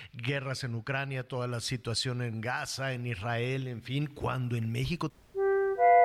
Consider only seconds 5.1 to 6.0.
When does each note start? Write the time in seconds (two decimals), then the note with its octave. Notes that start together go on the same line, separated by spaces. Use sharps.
5.34 G4
5.75 B4 F5